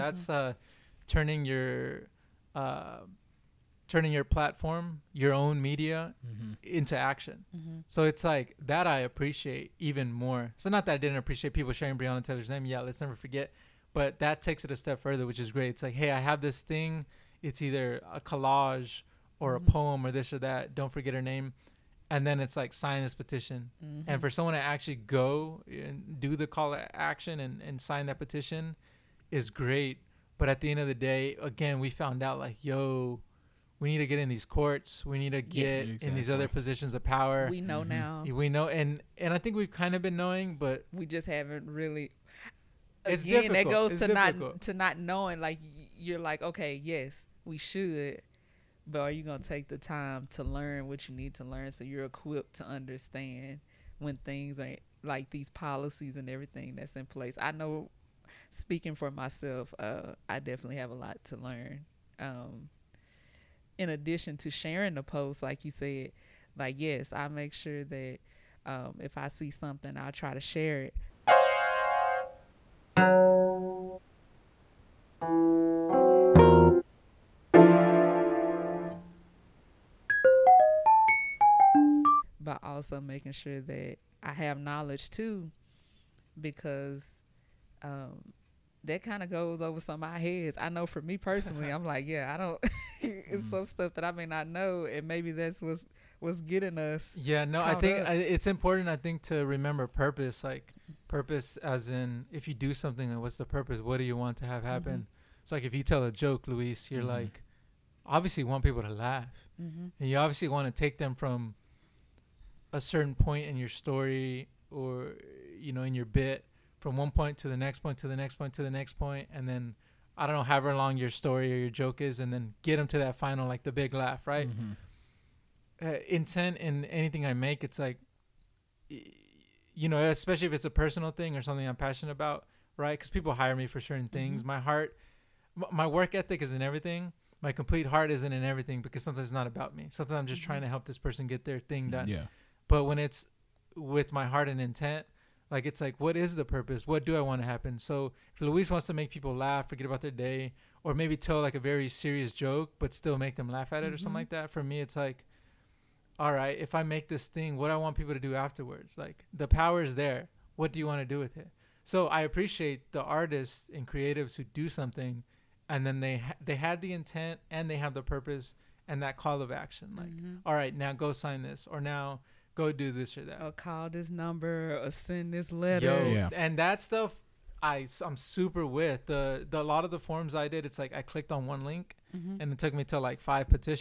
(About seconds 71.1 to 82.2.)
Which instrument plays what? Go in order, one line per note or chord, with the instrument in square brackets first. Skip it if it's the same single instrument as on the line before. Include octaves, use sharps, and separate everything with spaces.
[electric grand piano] C5 C#5 D#5 F5 F#5 G#5
[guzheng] F#3
[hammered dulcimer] E3
F#3 C4
[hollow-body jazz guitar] E2 A#4 [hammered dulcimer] F4
[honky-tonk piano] E3 F3 D4 E4 F4 A4
[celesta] G#6
C5
F#5
D#5
A5
C#7
G#5
G5
D4
D6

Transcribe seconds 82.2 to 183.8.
but also making sure that i have knowledge too because um that kind of goes over some of my heads. I know for me personally, I'm like, yeah, I don't. it's some stuff that I may not know, and maybe that's what's what's getting us. yeah, no, I think. I, it's important. I think to remember purpose, like purpose, as in if you do something, like, what's the purpose? What do you want to have happen? So like if you tell a joke, Luis, you're Mhm. like, obviously you want people to laugh, Mm-hmm. and you obviously want to take them from a certain point in your story or you know in your bit from one point to the next point to the next point to the next point and then i don't know however long your story or your joke is and then get them to that final like the big laugh right Mm-hmm. Uh, intent in anything i make it's like you know especially if it's a personal thing or something i'm passionate about right because people hire me for certain things Mhm. my heart m- my work ethic is in everything my complete heart isn't in everything because sometimes it's not about me sometimes i'm just Mhm. trying to help this person get their thing done Yeah. but when it's with my heart and intent like it's like what is the purpose what do i want to happen so if luis wants to make people laugh forget about their day or maybe tell like a very serious joke but still make them laugh at it or something Mhm. like that for me it's like all right if i make this thing what do i want people to do afterwards like the power is there what do you want to do with it so i appreciate the artists and creatives who do something and then they ha- they had the intent and they have the purpose and that call of action like mm-hmm. all right now go sign this or now go do this or that Or call this number or send this letter. Yo, Yeah. and that stuff I am super with the the a lot of the forms I did. It's like I clicked on one link Mhm. and it took me to like five petitions.